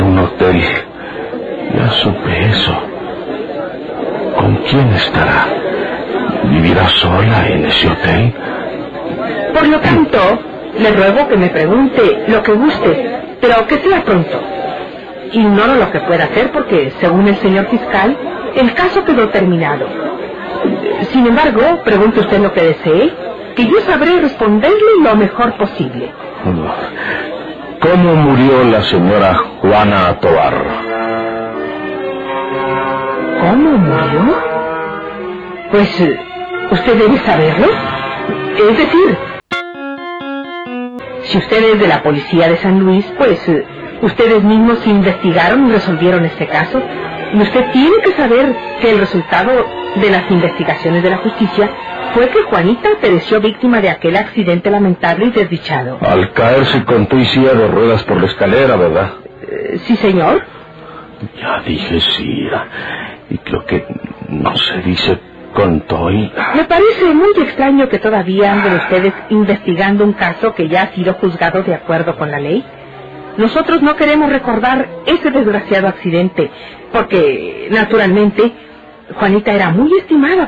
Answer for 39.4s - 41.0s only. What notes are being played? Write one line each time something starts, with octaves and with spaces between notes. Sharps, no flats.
F4 C#5 F5
C#4
F4
C#4
F4
B3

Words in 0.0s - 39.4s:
un hotel. Ya supe eso. ¿Con quién estará? ¿Vivirá sola en ese hotel? Por lo tanto, le ruego que me pregunte lo que guste, pero que sea pronto. Ignoro lo que pueda hacer porque, según el señor fiscal, el caso quedó terminado. Sin embargo, pregunte usted lo que desee, que yo sabré responderle lo mejor posible. ¿Cómo murió la señora Juana Tobar? ¿Cómo murió? Pues, eh, ¿usted debe saberlo? Es decir,